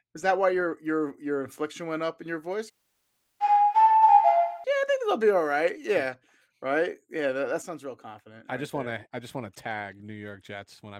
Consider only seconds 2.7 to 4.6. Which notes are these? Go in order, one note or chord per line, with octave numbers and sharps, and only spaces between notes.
G#5
A5
A5
G#5
F5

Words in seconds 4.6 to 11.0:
Yeah, I think they'll be all right. Yeah, right. Yeah, that, that sounds real confident. I right just want to I just want to tag New York Jets when I